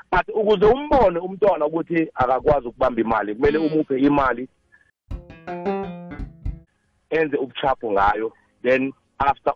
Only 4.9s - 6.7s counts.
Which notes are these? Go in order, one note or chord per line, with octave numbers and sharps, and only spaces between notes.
F3
E3
F3
G3
F3
D3
E3
E3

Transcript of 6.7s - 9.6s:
enze ubuchapho ngayo then after